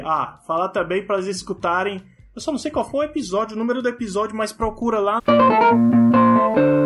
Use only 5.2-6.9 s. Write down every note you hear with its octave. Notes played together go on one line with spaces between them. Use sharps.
A#2 D5
C5
A3 A4
A#4
A#2
A#2
A#2 C5
A3
D3 C5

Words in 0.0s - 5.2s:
Ah, falar também para eles escutarem. Eu só não sei qual foi o episódio, o número do episódio, mas procura lá